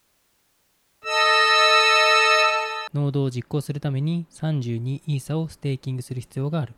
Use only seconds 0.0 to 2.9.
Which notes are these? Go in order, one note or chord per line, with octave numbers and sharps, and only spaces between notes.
A4 D#5 E6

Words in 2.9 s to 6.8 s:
ノードを実行するために32イーサをステーキングする必要がある。